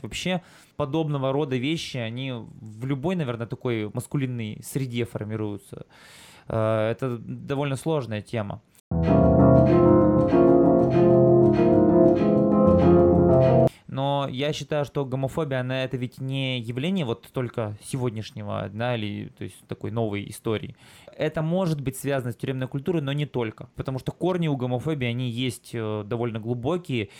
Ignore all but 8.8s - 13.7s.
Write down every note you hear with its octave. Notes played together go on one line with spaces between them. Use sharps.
E2
C3 G3 A#3 C#4
E2
C3 G3 A#3 C#4
G#2
F3 C4
G#2
F3 C4
C#3
F3 A#3 C#4 E4
C#3
F3 A#3 C#4 E4
C3
F3 G#3
C3
F3 G#3
G#2
F3 A#3 E4
G#2
F3 A#3 E4
C#3
E3 G#3 C4
C#3
E3 G#3 C4
F2
C#3 F3
F2
C#3 F3
C3
E3 A#3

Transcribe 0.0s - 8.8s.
Вообще подобного рода вещи, они в любой, наверное, такой маскулинной среде формируются. Э, это довольно сложная тема.